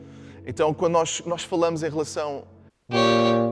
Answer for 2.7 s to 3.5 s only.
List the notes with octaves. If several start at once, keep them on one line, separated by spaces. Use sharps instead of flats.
A#2 G4 C#5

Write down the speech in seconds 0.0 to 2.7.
Então, quando nós, nós falamos em relação